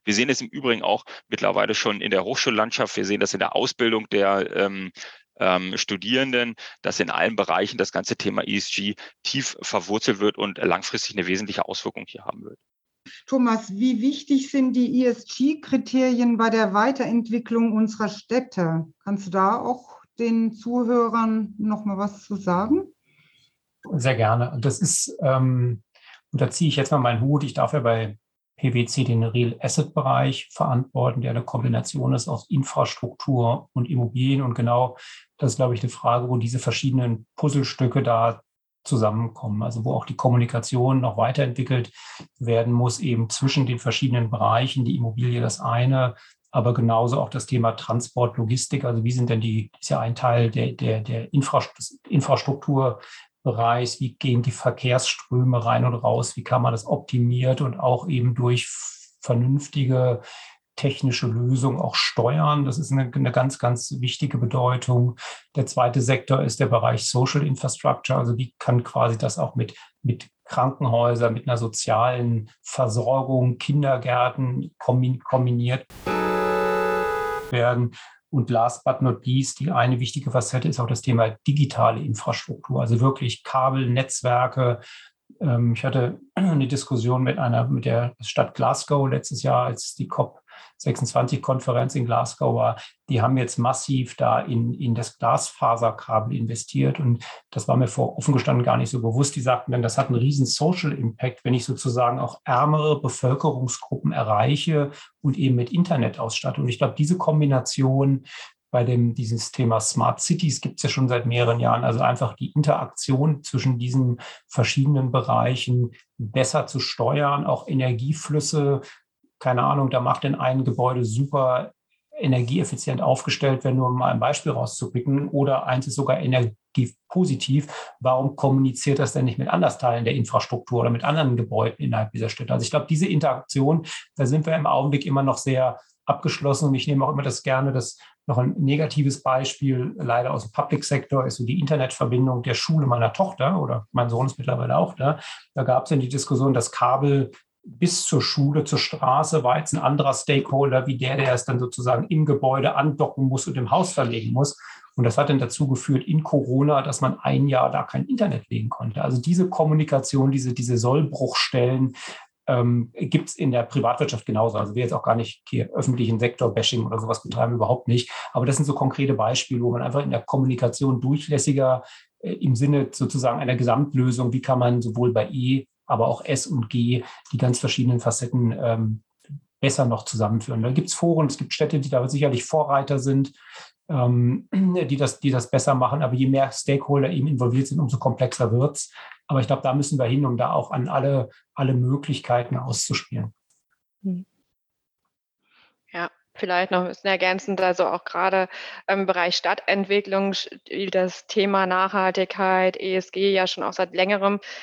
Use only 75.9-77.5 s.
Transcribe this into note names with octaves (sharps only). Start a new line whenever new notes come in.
F#3 D#4 G#4 A4 B4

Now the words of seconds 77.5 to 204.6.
werden. Und last but not least, die eine wichtige Facette ist auch das Thema digitale Infrastruktur, also wirklich Kabel, Netzwerke. Ähm, ich hatte eine Diskussion mit einer, mit der Stadt Glasgow letztes Jahr, als die COP 26-Konferenz in Glasgow war, die haben jetzt massiv da in, in das Glasfaserkabel investiert. Und das war mir vor offen gestanden gar nicht so bewusst. Die sagten dann, das hat einen riesen Social Impact, wenn ich sozusagen auch ärmere Bevölkerungsgruppen erreiche und eben mit Internet ausstatte. Und ich glaube, diese Kombination bei dem, dieses Thema Smart Cities gibt es ja schon seit mehreren Jahren. Also einfach die Interaktion zwischen diesen verschiedenen Bereichen besser zu steuern, auch Energieflüsse keine Ahnung, da macht denn ein Gebäude super energieeffizient aufgestellt, wenn nur mal ein Beispiel rauszupicken, oder eins ist sogar energiepositiv. Warum kommuniziert das denn nicht mit anderen Teilen der Infrastruktur oder mit anderen Gebäuden innerhalb dieser Städte? Also ich glaube, diese Interaktion, da sind wir im Augenblick immer noch sehr abgeschlossen und ich nehme auch immer das gerne, das noch ein negatives Beispiel leider aus dem Public Sector ist so die Internetverbindung der Schule meiner Tochter oder mein Sohn ist mittlerweile auch da. Da gab es ja die Diskussion, dass Kabel bis zur Schule, zur Straße war jetzt ein anderer Stakeholder wie der, der es dann sozusagen im Gebäude andocken muss und im Haus verlegen muss. Und das hat dann dazu geführt in Corona, dass man ein Jahr da kein Internet legen konnte. Also diese Kommunikation, diese, diese Sollbruchstellen ähm, gibt es in der Privatwirtschaft genauso. Also wir jetzt auch gar nicht hier öffentlichen Sektor-Bashing oder sowas betreiben, überhaupt nicht. Aber das sind so konkrete Beispiele, wo man einfach in der Kommunikation durchlässiger äh, im Sinne sozusagen einer Gesamtlösung, wie kann man sowohl bei E aber auch S und G, die ganz verschiedenen Facetten ähm, besser noch zusammenführen. Da gibt es Foren, es gibt Städte, die da sicherlich Vorreiter sind, ähm, die, das, die das besser machen. Aber je mehr Stakeholder eben involviert sind, umso komplexer wird es. Aber ich glaube, da müssen wir hin, um da auch an alle, alle Möglichkeiten auszuspielen. Hm. Ja, Vielleicht noch ein bisschen ergänzend, also auch gerade im Bereich Stadtentwicklung spielt das Thema Nachhaltigkeit, ESG ja schon auch seit längerem